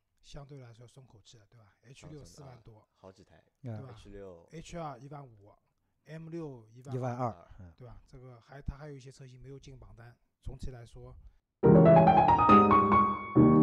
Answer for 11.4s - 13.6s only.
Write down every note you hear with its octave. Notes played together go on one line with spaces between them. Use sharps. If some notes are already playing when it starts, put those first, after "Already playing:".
C#2 C#3 E3 G3 A#4
C#5
E5
G#5
G5
G#5
A#5
D#6
G#2 G3 D#6
C#6
C#6
D#2 D#3 G3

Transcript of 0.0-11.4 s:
相对来说松口气了，对吧？H 六四万多，好几台，对吧？H 六，H 二一万五，M 六一万一万二，对吧？这个还它还有一些车型没有进榜单，总体来说，